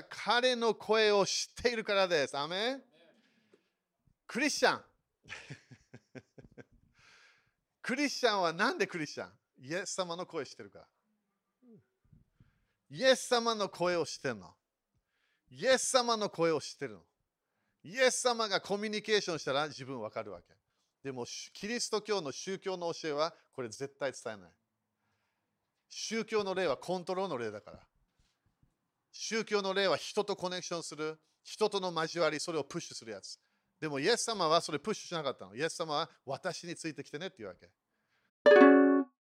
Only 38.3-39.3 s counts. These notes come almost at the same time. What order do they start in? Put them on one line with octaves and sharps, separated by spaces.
D5 G#4 F#4 C#4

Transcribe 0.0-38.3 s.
彼の声を知っているからです。アメンクリスチャン。クリスチャンはなんでクリスチャン？イエス様の声してるか？らイエス様の声をしてるの？イエス様の声を知ってるの？イエス様がコミュニケーションしたら自分わかるわけ。でもキリスト教の宗教の教えはこれ絶対伝えない。宗教の例はコントロールの例だから。宗教の例は人とコネクションする。人との交わりそれをプッシュするやつ。でもイエス様はそれプッシュしなかったの。イエス様は私についてきてねっていうわけ。